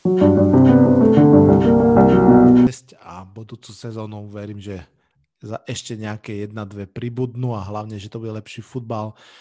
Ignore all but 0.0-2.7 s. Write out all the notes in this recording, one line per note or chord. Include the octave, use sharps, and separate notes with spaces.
F#3
G2
G2
C3
B3
C3
A3
D3
G2
C2
A#3
A#3
C2
F#3
B2
B2